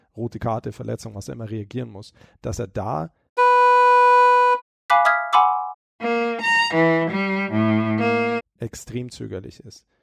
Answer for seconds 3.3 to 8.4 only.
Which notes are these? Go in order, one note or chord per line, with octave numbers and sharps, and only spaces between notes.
B4
F5 G#5 B5 D6 F#6 B6
E5 D#6 F6 G#6 B6
F#5 G#5 B5 C6 D6 E6
A#3
A#5
E3
G3
A2
A#3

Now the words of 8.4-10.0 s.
extrem zögerlich ist.